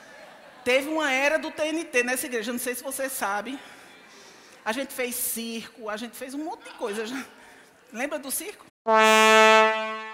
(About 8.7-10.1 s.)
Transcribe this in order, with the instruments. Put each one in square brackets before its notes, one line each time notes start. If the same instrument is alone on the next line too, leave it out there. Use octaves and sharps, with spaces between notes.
[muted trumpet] A3